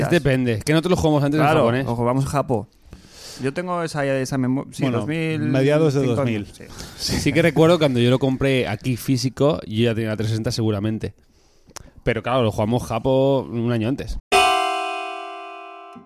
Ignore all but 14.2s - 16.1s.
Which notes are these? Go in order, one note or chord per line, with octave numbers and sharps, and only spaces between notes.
E4 G4 F5 F#5 G#5 C6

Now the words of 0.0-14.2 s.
es depende. Es que nosotros lo jugamos antes en Claro, japonés. ojo, vamos a Japón. Yo tengo esa, esa memoria... Sí, Bueno, 2000... mediados de 5 2000. años, sí. Sí que recuerdo cuando yo lo compré aquí físico, yo ya tenía la 360 seguramente. Pero claro, lo jugamos Japo un año antes.